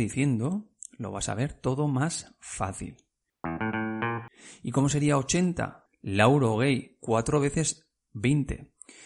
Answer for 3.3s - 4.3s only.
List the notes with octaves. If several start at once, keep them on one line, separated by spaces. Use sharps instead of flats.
E2
A2
A2
A#2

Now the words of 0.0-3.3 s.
diciendo, lo vas a ver todo más fácil.